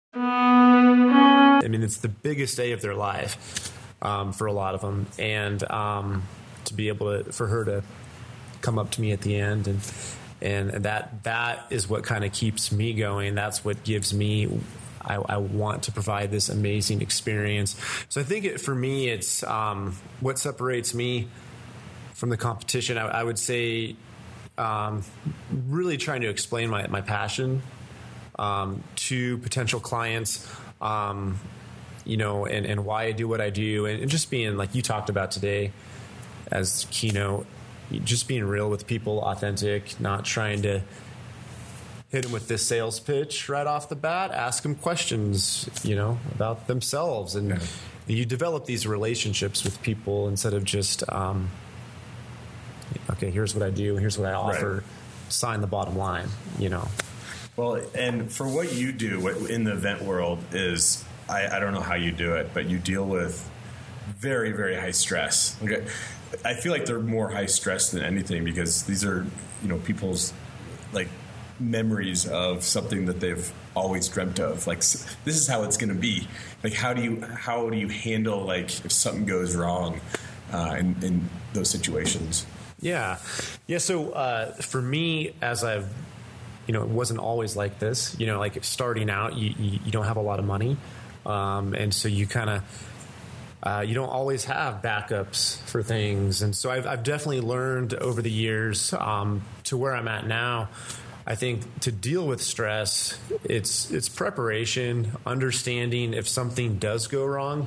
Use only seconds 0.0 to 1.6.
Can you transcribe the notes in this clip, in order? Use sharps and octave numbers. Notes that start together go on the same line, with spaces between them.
B3
C#4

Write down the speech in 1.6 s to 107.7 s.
I mean, it's the biggest day of their life um, for a lot of them, and um, to be able to for her to come up to me at the end and and that that is what kind of keeps me going. That's what gives me. I, I, want to provide this amazing experience. So I think it, for me, it's um, what separates me from the competition. I, I would say um, really trying to explain my, my passion um, to potential clients. Um, you know, and, and why I do what I do, and, and just being like you talked about today as keynote, just being real with people, authentic, not trying to hit them with this sales pitch right off the bat. Ask them questions, you know, about themselves, and Yeah. you develop these relationships with people instead of just, um, okay, here's what I do, here's what I offer. Right. Sign the bottom line, you know. well and for what you do in the event world is I, I don't know how you do it but you deal with very very high stress okay i feel like they're more high stress than anything because these are you know people's like memories of something that they've always dreamt of like this is how it's going to be like how do you how do you handle like if something goes wrong uh, in, in those situations Yeah, yeah. So uh, for me, as I've, you know, it wasn't always like this. You know, like starting out, you you, you don't have a lot of money, um, and so you kind of. Uh, you don't always have backups for things, and so I've, I've definitely learned over the years um, to where I'm at now. I think to deal with stress, it's it's preparation, understanding if something does go wrong,